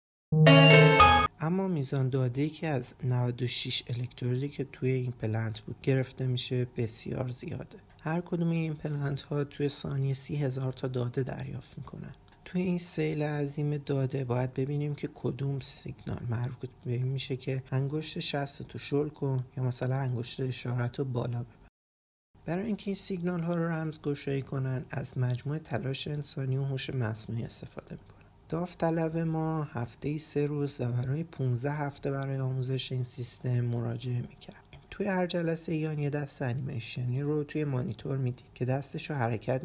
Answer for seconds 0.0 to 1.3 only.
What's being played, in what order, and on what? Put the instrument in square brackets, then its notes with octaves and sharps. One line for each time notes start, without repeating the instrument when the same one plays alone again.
[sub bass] D#3
[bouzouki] C#4 [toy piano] E5
[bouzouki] A4 C5
[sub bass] E2 [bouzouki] G#5 [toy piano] D#6